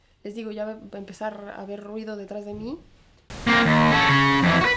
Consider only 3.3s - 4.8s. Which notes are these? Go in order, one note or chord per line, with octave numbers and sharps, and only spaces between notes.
A#3 C4
D#2
C#4 A4
C#3 C#4
F2 E3
F#4 B4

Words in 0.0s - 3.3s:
Les digo, ya va a empezar a haber ruido detrás de mí